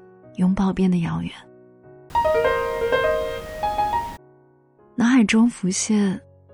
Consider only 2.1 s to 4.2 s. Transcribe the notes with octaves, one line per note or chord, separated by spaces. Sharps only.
A#5
D#5
A#4
C5
A#4
C5
D#5
G#5
G#5
A#5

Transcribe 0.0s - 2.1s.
拥抱变得遥远，